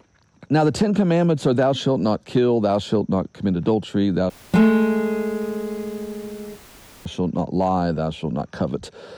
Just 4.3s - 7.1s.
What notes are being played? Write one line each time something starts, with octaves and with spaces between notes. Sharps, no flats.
G#3 A3